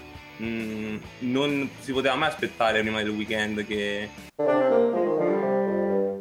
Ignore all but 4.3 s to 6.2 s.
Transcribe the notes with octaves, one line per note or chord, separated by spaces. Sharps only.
D3
C3 D4
C4
A#3
F3 G#3
D#3
D3 F3
G3
C3
F2
G2